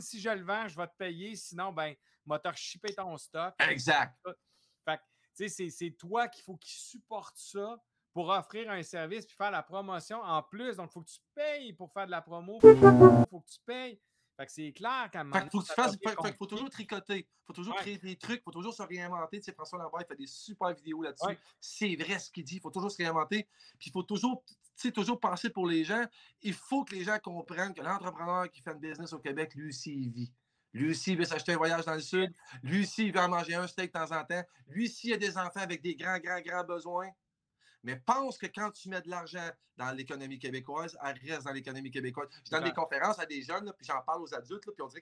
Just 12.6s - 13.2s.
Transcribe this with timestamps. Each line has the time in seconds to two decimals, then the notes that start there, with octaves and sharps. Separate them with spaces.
12.63 C3 A4
12.82 B2 G4
13.00 A#2 F#4